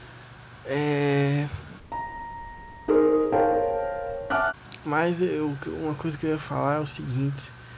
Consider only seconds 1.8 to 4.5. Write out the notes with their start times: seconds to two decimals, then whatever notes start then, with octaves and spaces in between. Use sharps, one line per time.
1.92 A#5
2.88 D#4 G#4 A#4 C5
3.32 A#4 C5 C#5 F5 G5 A5
4.30 E5 F#5 A5 D6 F6 F#6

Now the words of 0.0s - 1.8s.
É,